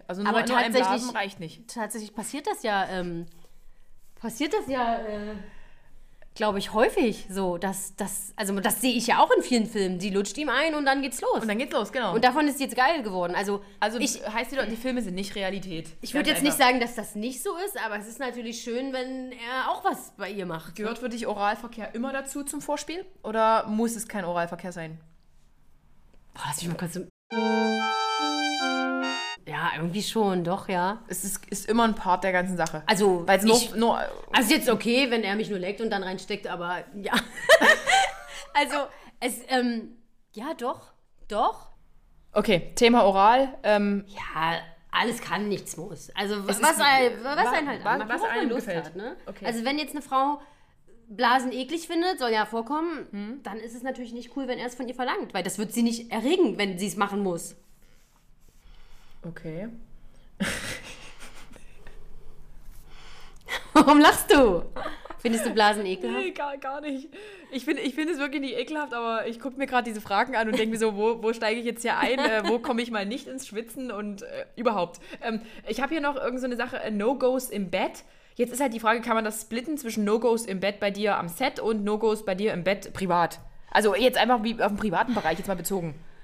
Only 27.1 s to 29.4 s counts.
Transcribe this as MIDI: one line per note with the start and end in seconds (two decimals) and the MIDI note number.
27.33 27.87 57
27.33 27.65 70
27.33 28.92 79
27.80 28.37 69
28.20 28.55 62
28.61 29.12 60
28.61 29.25 65
29.01 29.34 68
29.01 29.34 78
29.01 29.34 82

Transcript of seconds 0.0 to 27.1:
Also nur, Aber nur tatsächlich- Blasen reicht nicht. Tatsächlich passiert das ja, ähm, passiert das ja, äh, glaube ich, häufig so. Dass, dass, also das sehe ich ja auch in vielen Filmen. Die lutscht ihm ein und dann geht's los. Und dann geht's los, genau. Und davon ist sie jetzt geil geworden. Also, also ich, heißt wieder, die Filme sind nicht Realität. ich würde jetzt nicht einfach. sagen, dass das nicht so ist, aber es ist natürlich schön, wenn er auch was bei ihr macht. Gehört für dich Oralverkehr immer dazu zum Vorspiel? Oder muss es kein Oralverkehr sein? Boah, lass mich mal kurz.